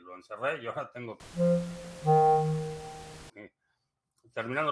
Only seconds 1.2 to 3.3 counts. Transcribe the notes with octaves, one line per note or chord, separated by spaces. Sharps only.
F3
D#3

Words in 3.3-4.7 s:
que, terminando